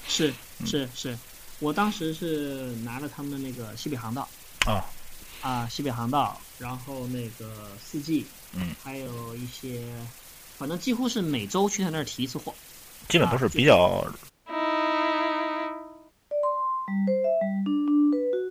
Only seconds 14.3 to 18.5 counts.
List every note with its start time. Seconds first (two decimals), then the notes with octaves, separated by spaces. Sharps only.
14.50 D#4 E4
16.31 D5
16.43 C6
16.88 G3
17.07 C5
17.24 E5
17.41 G3
17.66 D4
17.88 D4
18.13 B4
18.33 F#4